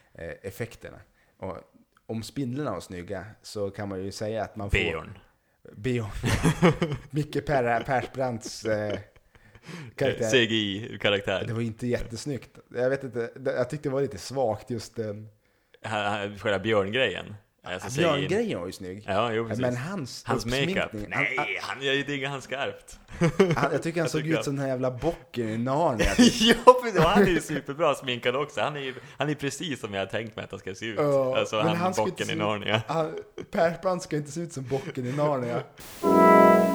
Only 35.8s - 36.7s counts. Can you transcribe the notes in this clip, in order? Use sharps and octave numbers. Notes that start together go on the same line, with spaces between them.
F#2 B2 G#3 E4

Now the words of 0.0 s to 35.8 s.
eh, effekterna. Och om spindlarna var snygga så kan man ju säga att man får... Beorn. Beorn. Micke per, Persbrandts eh, karaktär. CGI-karaktär. Det var inte jättesnyggt. Jag vet inte, jag tyckte det var lite svagt just den... Han- Själva björngrejen. Alltså, Björngrejen var ju snygg. Ja, jo. Men hans, Hans makeup. han- Nej, han gör ju diggar han skarpt. Han, jag tycker han Jag såg tycker ut som den här jävla bocken i Narnia. ja, precis. Och han är ju superbra sminkad också. Han är ju han är precis som jag har tänkt mig att han ska se ut. Ja, alltså men han, han bocken i Narnia. Han, Persbrandt ska inte se ut som bocken i Narnia.